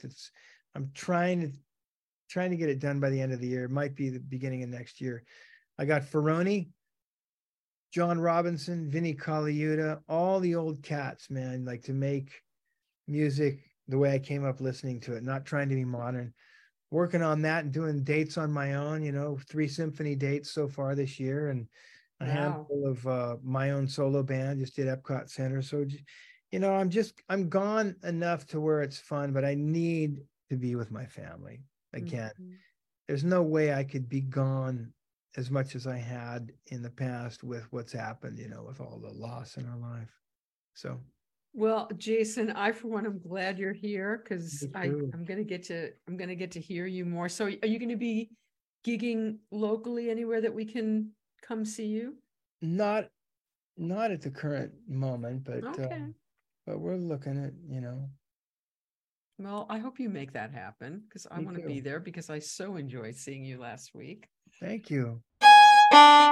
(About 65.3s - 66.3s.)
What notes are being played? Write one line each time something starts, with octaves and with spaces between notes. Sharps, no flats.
G#5
D4